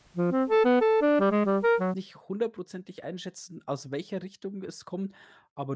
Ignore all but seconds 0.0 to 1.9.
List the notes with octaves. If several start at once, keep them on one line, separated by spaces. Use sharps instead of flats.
F3
C4
A4
B3
A4
D4
G3
G#3
G3
A#4
F#3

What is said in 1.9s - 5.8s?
nicht hundertprozentig einschätzen, aus welcher Richtung es kommt, aber